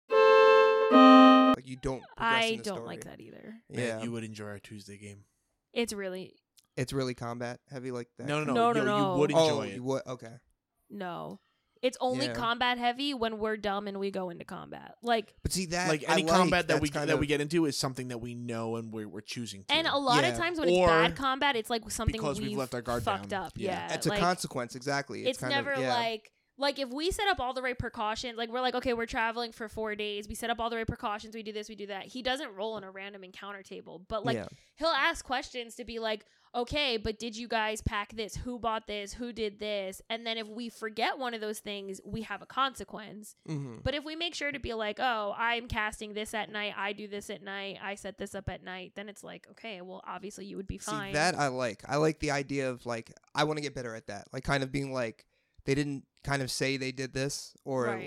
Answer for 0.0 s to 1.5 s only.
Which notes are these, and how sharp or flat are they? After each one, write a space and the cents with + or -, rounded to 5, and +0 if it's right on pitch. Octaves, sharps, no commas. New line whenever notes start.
A4 +0 C5 +25
C4 +0 D#5 +0